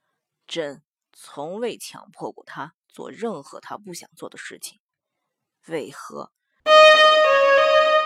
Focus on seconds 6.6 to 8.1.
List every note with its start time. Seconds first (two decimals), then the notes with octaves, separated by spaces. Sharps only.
6.68 D#5
6.98 D#5
7.27 C#5
7.57 D#5